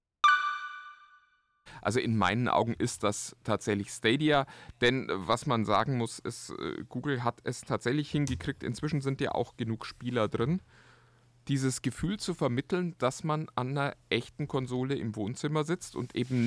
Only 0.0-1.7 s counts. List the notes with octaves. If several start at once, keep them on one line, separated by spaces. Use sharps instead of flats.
D6 F#6